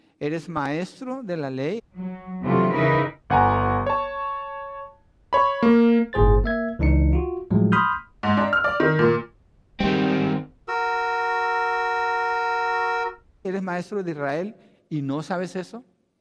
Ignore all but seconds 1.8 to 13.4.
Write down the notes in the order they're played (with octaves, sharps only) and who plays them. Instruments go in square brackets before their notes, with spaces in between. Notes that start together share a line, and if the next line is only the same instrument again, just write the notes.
[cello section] F#3
C3 E3 F#3 A3 D4 F4
C#3 E3 D#4 E4 A#4 B4
[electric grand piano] G1 F#5 G#5 A#5
C#5 A5
C#5 B5
A#3
[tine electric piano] G1 A2 G#4 C5 A6
A#3 E5 G#6
C#2 E3 D4 D#4 C#7
F4 F#4
A2 F3 F#3 G#3
B5 C6 D#6 F6 G6
[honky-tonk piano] G#2
D4
F6
D5
D#3
A#2
[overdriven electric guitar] D#3 C4 [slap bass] G3
[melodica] F#4 A#4 E6